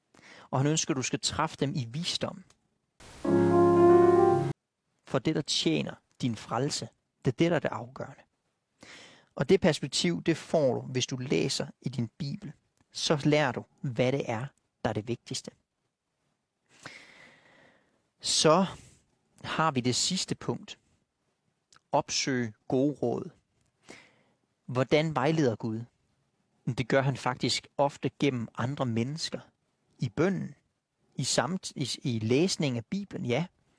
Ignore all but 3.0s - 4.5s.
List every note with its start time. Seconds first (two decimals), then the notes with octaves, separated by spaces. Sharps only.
3.24 G#2 F3 G#3 C#4
3.51 F4
3.76 F4
3.89 F#4
4.02 F#4
4.15 G4
4.28 C#3 E3